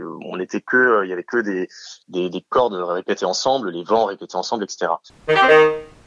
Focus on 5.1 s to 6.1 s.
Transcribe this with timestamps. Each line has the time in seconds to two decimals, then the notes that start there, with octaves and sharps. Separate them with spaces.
5.28 D#3
5.35 G4
5.42 C4
5.48 D#3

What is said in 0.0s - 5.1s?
on était que, euh, il y avait que des, des, des, cordes répétées ensemble, les vents répétés ensemble, etc.